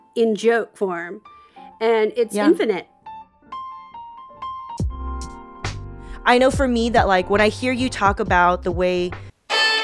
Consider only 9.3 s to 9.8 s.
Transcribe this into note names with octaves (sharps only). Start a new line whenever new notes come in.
A4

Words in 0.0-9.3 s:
in joke form. And it's Yeah. infinite. I know for me that like when I hear you talk about the way